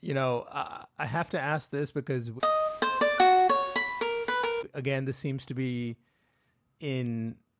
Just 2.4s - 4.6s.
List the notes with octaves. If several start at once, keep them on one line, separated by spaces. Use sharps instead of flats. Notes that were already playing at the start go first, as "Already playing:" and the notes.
D#5
C5
D5
F#4
C#5
B5
A#4
B4
A#4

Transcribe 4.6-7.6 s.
again, this seems to be in